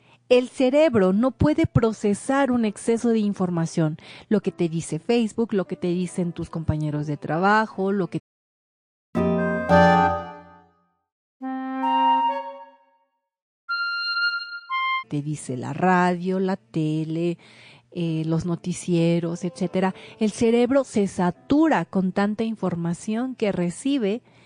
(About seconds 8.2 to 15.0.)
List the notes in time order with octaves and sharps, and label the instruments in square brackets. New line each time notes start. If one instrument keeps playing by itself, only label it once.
[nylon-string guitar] F2 F#4 G4 [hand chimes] A#3 D#5 D#6
[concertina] C5
[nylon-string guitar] F2 [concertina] D4 G#4 G5 [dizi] D5 [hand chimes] F#5 G6
[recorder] C4
[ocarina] A#5
[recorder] C#5
[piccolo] F6
C6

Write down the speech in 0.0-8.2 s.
el cerebro no puede procesar un exceso de información, lo que te dice Facebook, lo que te dicen tus compañeros de trabajo, lo que